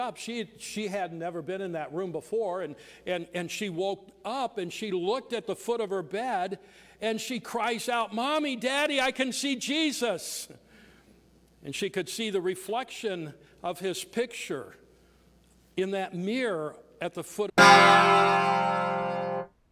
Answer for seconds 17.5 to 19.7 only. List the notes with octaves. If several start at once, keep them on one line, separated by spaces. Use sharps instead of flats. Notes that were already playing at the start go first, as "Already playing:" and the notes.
C3 F3 G3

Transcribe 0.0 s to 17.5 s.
up, she, she had never been in that room before, and, and, and she woke up and she looked at the foot of her bed and she cries out, Mommy, Daddy, I can see Jesus. And she could see the reflection of his picture in that mirror at the foot